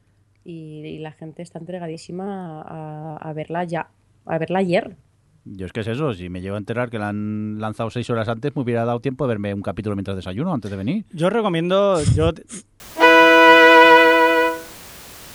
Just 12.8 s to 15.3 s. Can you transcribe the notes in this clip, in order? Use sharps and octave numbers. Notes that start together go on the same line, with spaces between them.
E4 B4